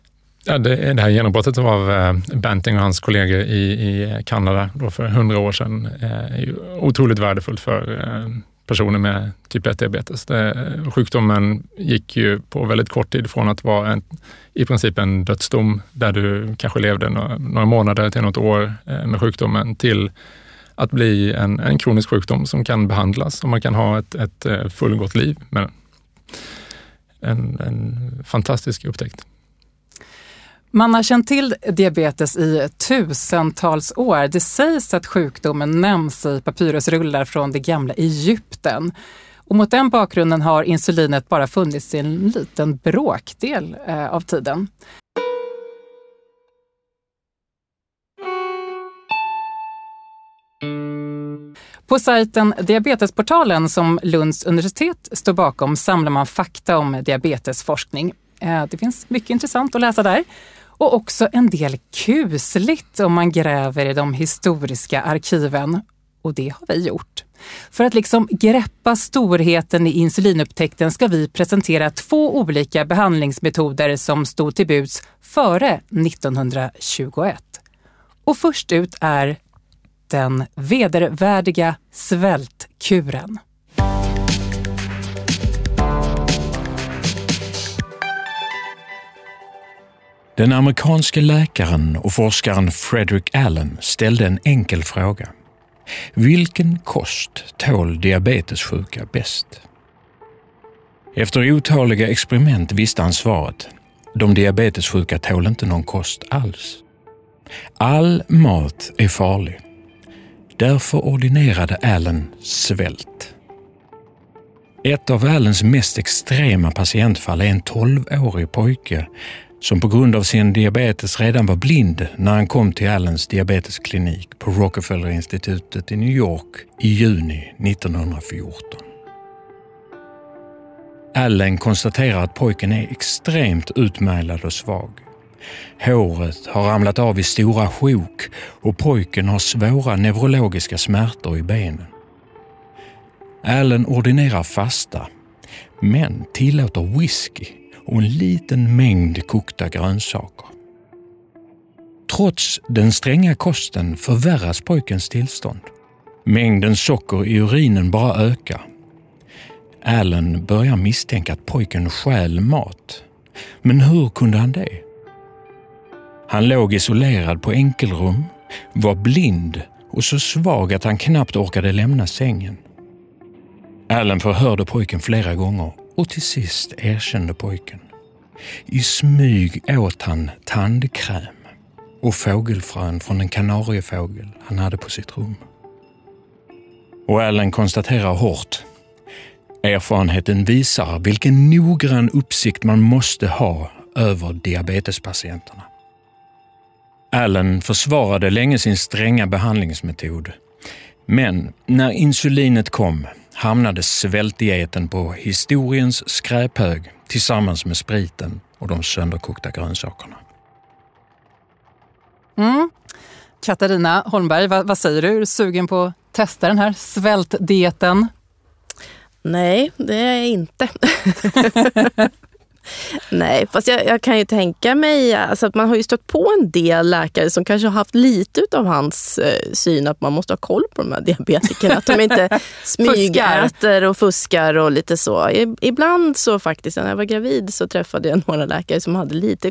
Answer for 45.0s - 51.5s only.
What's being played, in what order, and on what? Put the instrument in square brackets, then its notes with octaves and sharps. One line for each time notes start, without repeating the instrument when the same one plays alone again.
[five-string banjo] A#4 B4
[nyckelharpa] F#4 G4
[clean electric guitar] A5
D3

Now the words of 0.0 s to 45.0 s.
Ja, det, det här genombrottet av eh, Banting och hans kollegor i, i Kanada då för hundra år sedan eh, är ju otroligt värdefullt för eh, personer med typ 1-diabetes. Sjukdomen gick ju på väldigt kort tid från att vara en, i princip en dödsdom där du kanske levde några, några månader till något år eh, med sjukdomen till att bli en, en kronisk sjukdom som kan behandlas och man kan ha ett, ett eh, fullgott liv med den. En, en fantastisk upptäckt. Man har känt till diabetes i tusentals år. Det sägs att sjukdomen nämns i papyrusrullar från det gamla Egypten. Och mot den bakgrunden har insulinet bara funnits i en liten bråkdel eh, av tiden.